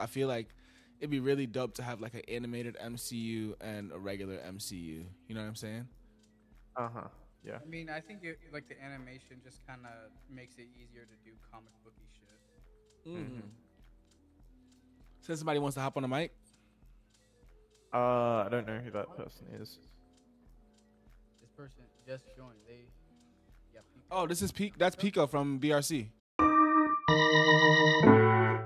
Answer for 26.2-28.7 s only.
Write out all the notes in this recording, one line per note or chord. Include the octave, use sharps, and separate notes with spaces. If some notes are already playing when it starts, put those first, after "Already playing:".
D#4 D6
D#3 B5 A#6
A2 A3 F#4